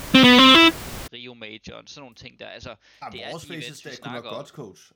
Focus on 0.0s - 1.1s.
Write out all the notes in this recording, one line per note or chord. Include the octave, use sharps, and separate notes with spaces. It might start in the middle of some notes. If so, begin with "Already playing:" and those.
C4
B3
C4
E4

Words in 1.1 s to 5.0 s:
Rio Major, og sådan nogle ting der. Altså, ja, det vores er de events, vi kunne være godt, coach.